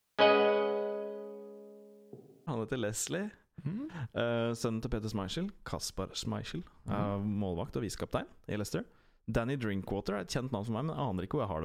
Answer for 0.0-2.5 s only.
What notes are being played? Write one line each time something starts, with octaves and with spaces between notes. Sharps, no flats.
G#3 C#4 B4 D#5 F#5